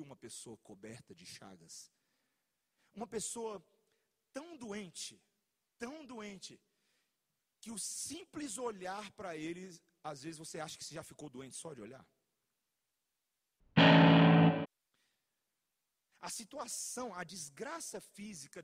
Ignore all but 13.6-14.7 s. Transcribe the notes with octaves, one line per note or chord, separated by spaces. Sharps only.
E3 A3 C#4 D4 C#5 D#5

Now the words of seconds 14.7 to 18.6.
A situação, a desgraça física